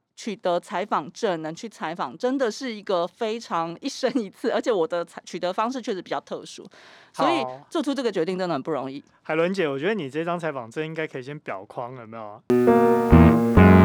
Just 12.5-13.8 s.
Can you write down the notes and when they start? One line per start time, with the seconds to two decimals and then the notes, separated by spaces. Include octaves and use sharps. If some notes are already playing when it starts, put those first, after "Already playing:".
Already playing: B2
12.67 A#3
13.12 E2 A#2
13.57 F#2 G#3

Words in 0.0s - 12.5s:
取得采访证能去采访，真的是一个非常一生一次，而且我的取得方式确实比较特殊，所以做出这个决定真的很不容易。海伦姐，我觉得你这张采访证应该可以先裱框，有没有？